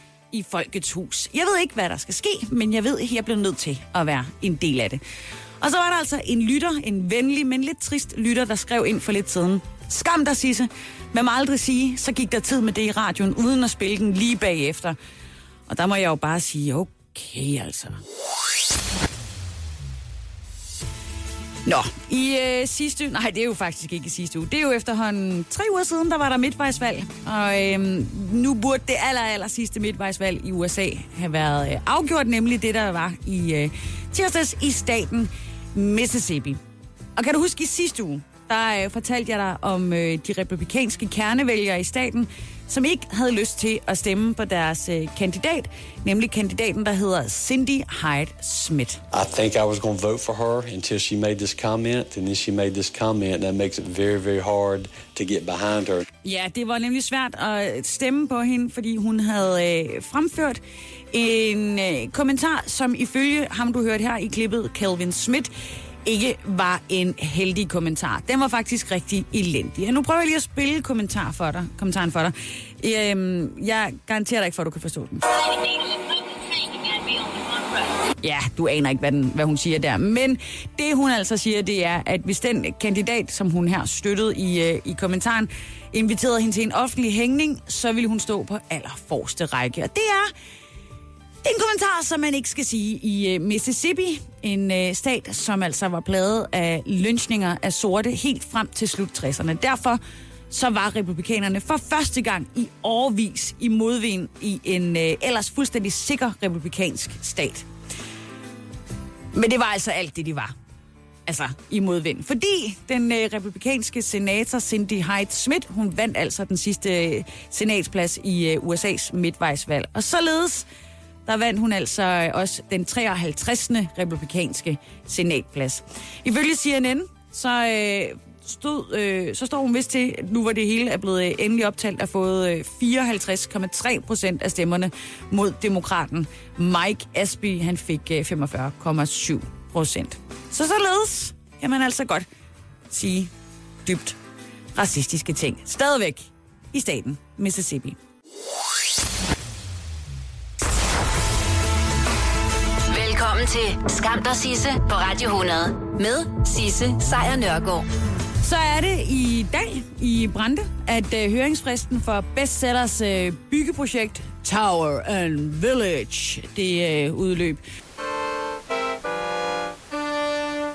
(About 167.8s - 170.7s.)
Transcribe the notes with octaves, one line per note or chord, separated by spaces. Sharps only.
A3 D4 A4 A#4 C5
G#3 C4 A#4 E5
G2 F3 D4 B4 F5 G#5
D4